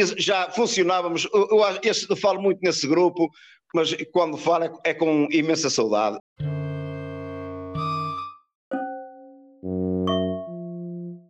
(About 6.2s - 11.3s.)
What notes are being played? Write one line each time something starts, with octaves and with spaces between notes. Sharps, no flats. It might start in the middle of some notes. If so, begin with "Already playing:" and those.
F#2 D3 C5
D#3 D6 D#6
C#4 C5
F#2
E5 C#6
F3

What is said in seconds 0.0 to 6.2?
já funcionávamos. Eu, eu, eu falo muito nesse grupo, mas quando falo é, é com imensa saudade.